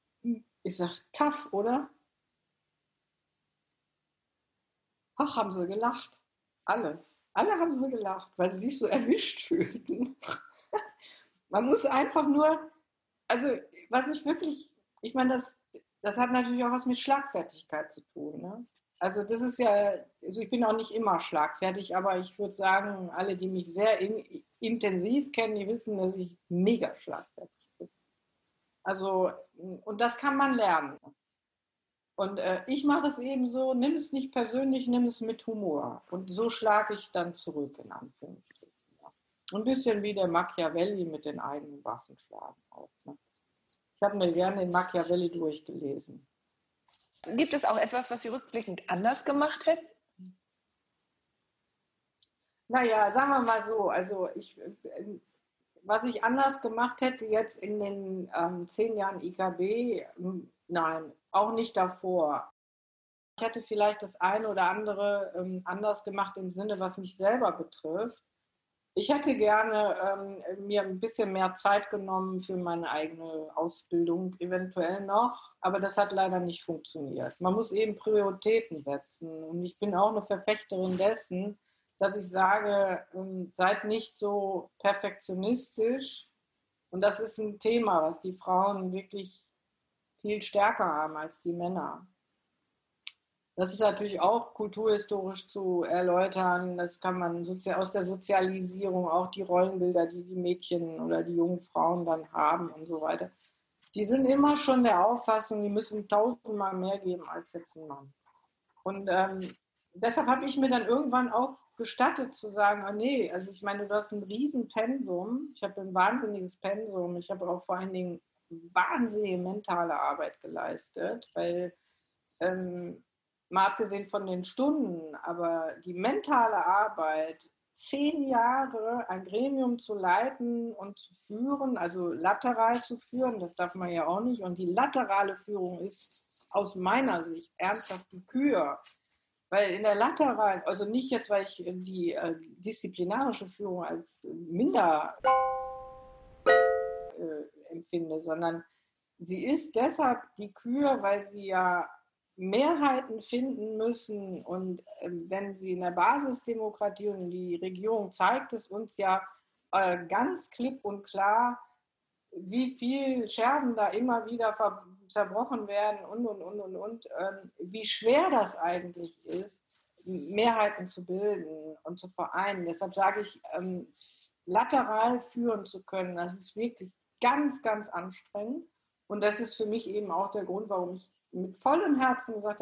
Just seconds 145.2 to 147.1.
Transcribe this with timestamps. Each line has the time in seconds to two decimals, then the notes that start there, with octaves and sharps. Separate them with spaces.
145.24 C5 G5 C6
146.46 A4 C5 F5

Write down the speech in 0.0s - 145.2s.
Ich sage, tough, oder? Ach, haben sie gelacht. Alle. Alle haben sie gelacht, weil sie sich so erwischt fühlten. Man muss einfach nur, also was ich wirklich, ich meine, das, das hat natürlich auch was mit Schlagfertigkeit zu tun. Ne? Also das ist ja, also ich bin auch nicht immer schlagfertig, aber ich würde sagen, alle, die mich sehr in, intensiv kennen, die wissen, dass ich mega schlagfertig bin. Also, und das kann man lernen. Und äh, ich mache es eben so, nimm es nicht persönlich, nimm es mit Humor. Und so schlage ich dann zurück, in Anführungsstrichen. Ja. Ein bisschen wie der Machiavelli mit den eigenen Waffen schlagen auch. Ne? Ich habe mir gerne den Machiavelli durchgelesen. Gibt es auch etwas, was Sie rückblickend anders gemacht hätten? Naja, sagen wir mal so, also ich, was ich anders gemacht hätte jetzt in den ähm, zehn Jahren IKB, nein, auch nicht davor. Ich hätte vielleicht das eine oder andere ähm, anders gemacht im Sinne, was mich selber betrifft. Ich hätte gerne ähm, mir ein bisschen mehr Zeit genommen für meine eigene Ausbildung, eventuell noch, aber das hat leider nicht funktioniert. Man muss eben Prioritäten setzen und ich bin auch eine Verfechterin dessen, dass ich sage, ähm, seid nicht so perfektionistisch und das ist ein Thema, was die Frauen wirklich viel stärker haben als die Männer. Das ist natürlich auch kulturhistorisch zu erläutern. Das kann man aus der Sozialisierung, auch die Rollenbilder, die die Mädchen oder die jungen Frauen dann haben und so weiter. Die sind immer schon der Auffassung, die müssen tausendmal mehr geben als jetzt ein Mann. Und ähm, deshalb habe ich mir dann irgendwann auch gestattet zu sagen, oh nee, also ich meine, du hast ein Riesenpensum. Ich habe ein wahnsinniges Pensum. Ich habe auch vor allen Dingen wahnsinnige mentale Arbeit geleistet, weil ähm, mal abgesehen von den Stunden, aber die mentale Arbeit, zehn Jahre ein Gremium zu leiten und zu führen, also lateral zu führen, das darf man ja auch nicht. Und die laterale Führung ist aus meiner Sicht ernsthaft die Kür. Weil in der lateralen, also nicht jetzt, weil ich die äh, disziplinarische Führung als minder